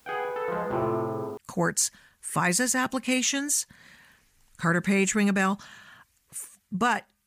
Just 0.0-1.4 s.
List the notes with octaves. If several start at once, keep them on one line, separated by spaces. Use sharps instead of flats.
G#4 B4 F#5 G5
A4
F3 G#3
A2 C3 F4
G#4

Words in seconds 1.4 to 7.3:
court's FISA's applications, Carter Page ring a bell. But